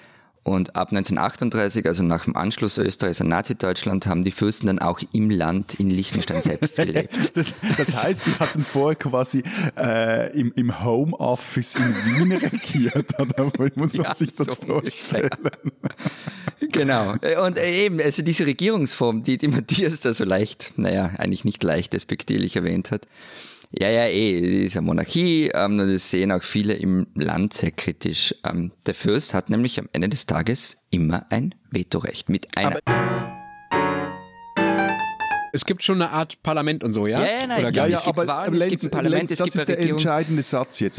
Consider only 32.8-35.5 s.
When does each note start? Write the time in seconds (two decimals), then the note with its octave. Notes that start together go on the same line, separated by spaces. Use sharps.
32.87 C2 A#2 F#3 G#5
33.71 F#2 D3 F#3 A#5
34.57 A2 E3 G3 A5
34.68 G#5
34.78 G5
34.89 A5
34.99 A5
35.20 A5
35.31 G#5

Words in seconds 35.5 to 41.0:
es gibt schon eine Art Parlament und so, ja? Ja, ja, nein, Oder es gar gibt- nicht? gibt Wahlen, es gibt ein Parlament, Lenz, es das ist der Regierung. entscheidende Satz jetzt.